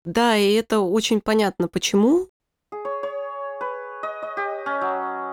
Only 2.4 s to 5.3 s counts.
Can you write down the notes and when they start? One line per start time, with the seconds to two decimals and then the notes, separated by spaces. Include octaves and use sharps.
2.72 G#4
2.85 C#5
3.03 C#5
3.61 B4
4.03 D#5
4.22 D#5
4.37 G4
4.66 C#4
4.81 F#3